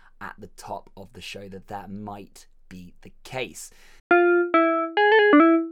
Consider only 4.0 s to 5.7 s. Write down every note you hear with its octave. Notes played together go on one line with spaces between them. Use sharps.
F4
E4
G#4
A4
G#4
D4
E4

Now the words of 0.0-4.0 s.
at the top of the show that that might be the case.